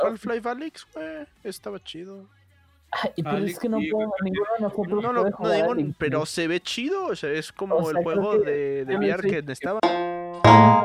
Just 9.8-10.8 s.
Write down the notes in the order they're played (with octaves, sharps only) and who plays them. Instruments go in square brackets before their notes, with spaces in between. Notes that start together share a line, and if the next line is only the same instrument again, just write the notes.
[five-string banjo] F3
[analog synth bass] A2 [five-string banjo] G#3 A#3